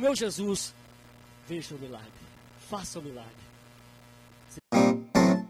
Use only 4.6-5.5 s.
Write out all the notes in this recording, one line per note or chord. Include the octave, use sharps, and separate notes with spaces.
A#2 G3 C4 D#4
A1 A2 F#3 A3 C4 A5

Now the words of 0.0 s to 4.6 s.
meu Jesus veja o milagre, faça o milagre. Você